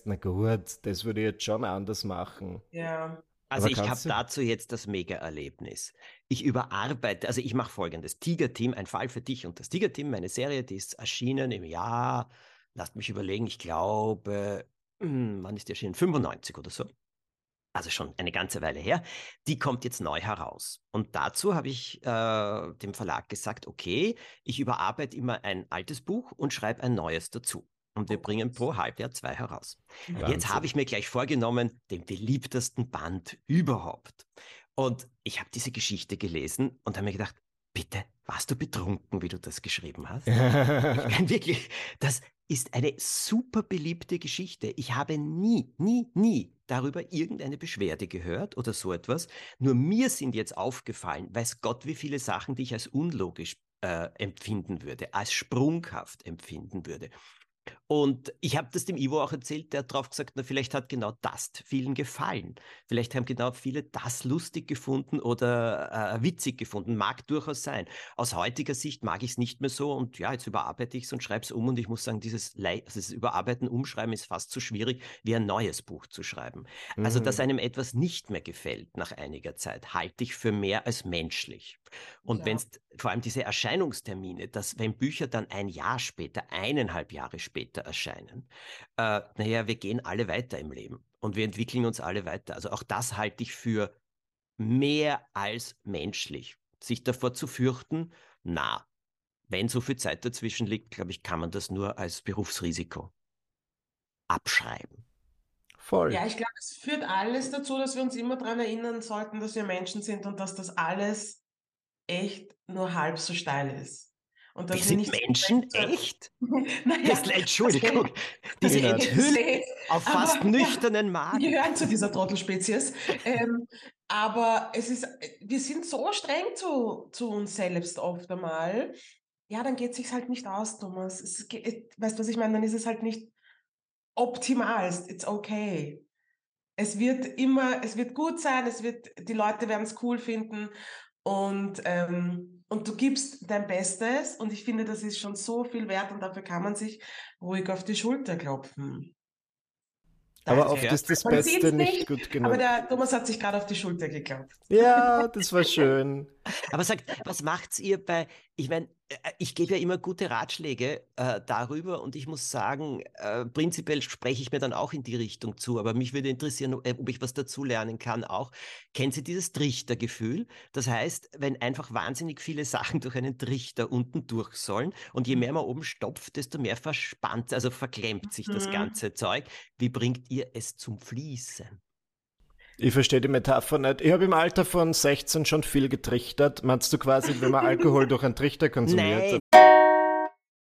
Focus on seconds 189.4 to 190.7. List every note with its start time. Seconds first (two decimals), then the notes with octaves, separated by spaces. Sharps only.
189.53 D#4 F#4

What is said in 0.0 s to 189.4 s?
na gut, das würde ich jetzt schon anders machen. Ja. Also ich habe dazu jetzt das Mega-Erlebnis. Ich überarbeite, also ich mache folgendes. Tiger-Team, ein Fall für dich und das Tiger-Team, meine Serie, die ist erschienen im Jahr, lasst mich überlegen, ich glaube wann ist die erschienen? 95 oder so. Also schon eine ganze Weile her. Die kommt jetzt neu heraus. Und dazu habe ich äh, dem Verlag gesagt, okay, ich überarbeite immer ein altes Buch und schreibe ein neues dazu. Und wir bringen pro Halbjahr zwei heraus. Wahnsinn. Jetzt habe ich mir gleich vorgenommen, den beliebtesten Band überhaupt. Und ich habe diese Geschichte gelesen und habe mir gedacht, bitte, warst du betrunken, wie du das geschrieben hast? ich meine wirklich, das ist eine super beliebte Geschichte. Ich habe nie, nie, nie darüber irgendeine Beschwerde gehört oder so etwas. Nur mir sind jetzt aufgefallen, weiß Gott, wie viele Sachen, die ich als unlogisch äh, empfinden würde, als sprunghaft empfinden würde. Und ich habe das dem Ivo auch erzählt, der hat drauf gesagt, na, vielleicht hat genau das vielen gefallen. Vielleicht haben genau viele das lustig gefunden oder äh, witzig gefunden. Mag durchaus sein. Aus heutiger Sicht mag ich es nicht mehr so und ja, jetzt überarbeite ich es und schreibe es um und ich muss sagen, dieses, Le also dieses Überarbeiten, Umschreiben ist fast so schwierig, wie ein neues Buch zu schreiben. Mhm. Also, dass mhm. einem etwas nicht mehr gefällt nach einiger Zeit, halte ich für mehr als menschlich. Und ja. wenn es vor allem diese Erscheinungstermine, dass wenn Bücher dann ein Jahr später, eineinhalb Jahre später, später erscheinen. Äh, naja, wir gehen alle weiter im Leben und wir entwickeln uns alle weiter. Also auch das halte ich für mehr als menschlich. Sich davor zu fürchten, na, wenn so viel Zeit dazwischen liegt, glaube ich, kann man das nur als Berufsrisiko abschreiben. Voll. Ja, ich glaube, es führt alles dazu, dass wir uns immer daran erinnern sollten, dass wir Menschen sind und dass das alles echt nur halb so steil ist. Und wir sind Menschen, echt? naja, das, Entschuldigung, diese enthüllt auf fast aber, nüchternen Magen. Wir gehören zu dieser Trottelspezies. ähm, aber es ist, wir sind so streng zu, zu uns selbst oft einmal. Ja, dann geht es sich halt nicht aus, Thomas. Es, weißt du, was ich meine? Dann ist es halt nicht optimal. It's okay. Es wird immer, es wird gut sein, es wird, die Leute werden es cool finden und, ähm, und du gibst dein Bestes und ich finde, das ist schon so viel wert und dafür kann man sich ruhig auf die Schulter klopfen. Aber oft ist das man Beste nicht gut genug. Aber der Thomas hat sich gerade auf die Schulter geklopft. Ja, das war schön. aber sagt, was macht's ihr bei, ich meine, äh, ich gebe ja immer gute Ratschläge äh, darüber und ich muss sagen, äh, prinzipiell spreche ich mir dann auch in die Richtung zu, aber mich würde interessieren, äh, ob ich was dazu lernen kann auch. Kennen Sie dieses Trichtergefühl? Das heißt, wenn einfach wahnsinnig viele Sachen durch einen Trichter unten durch sollen und je mehr man oben stopft, desto mehr verspannt, also verklemmt sich mhm. das ganze Zeug. Wie bringt ihr es zum Fließen? Ich verstehe die Metapher nicht. Ich habe im Alter von 16 schon viel getrichtert. Meinst du quasi, wenn man Alkohol durch einen Trichter konsumiert?